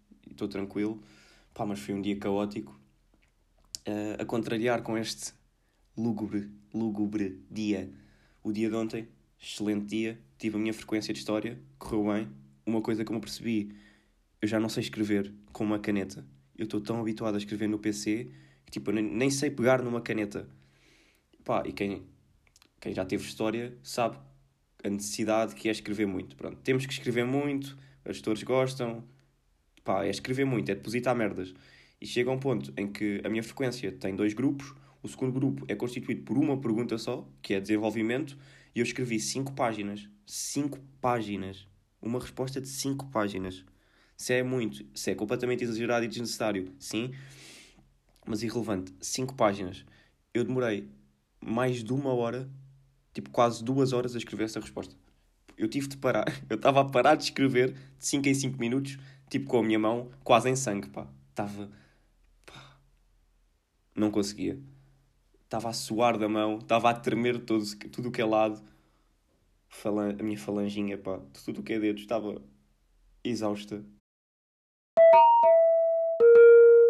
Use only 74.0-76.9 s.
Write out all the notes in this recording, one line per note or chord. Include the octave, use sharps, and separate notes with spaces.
E5
A#5
E5
A#4
A#4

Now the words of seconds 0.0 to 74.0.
E estou tranquilo. Pá, mas foi um dia caótico. Uh, a contrariar com este lúgubre, lúgubre dia. O dia de ontem, excelente dia. Tive a minha frequência de história, correu bem. Uma coisa que eu me percebi, eu já não sei escrever com uma caneta. Eu estou tão habituado a escrever no PC que tipo, nem sei pegar numa caneta. Pá, e quem, quem já teve história sabe a necessidade que é escrever muito. Pronto, temos que escrever muito, os gestores gostam. Pá, é escrever muito, é depositar merdas. E chega a um ponto em que a minha frequência tem dois grupos. O segundo grupo é constituído por uma pergunta só, que é desenvolvimento, e eu escrevi cinco páginas. Cinco páginas. Uma resposta de cinco páginas. Se é muito, se é completamente exagerado e desnecessário, sim, mas irrelevante. Cinco páginas. Eu demorei mais de uma hora, tipo quase duas horas, a escrever essa resposta. Eu tive de parar. Eu estava a parar de escrever de 5 em 5 minutos, tipo com a minha mão quase em sangue, pá. Estava. Não conseguia. Estava a suar da mão, estava a tremer todo, tudo o que é lado. Falan... A minha falanginha, pá, tudo o que é dedo, estava exausta.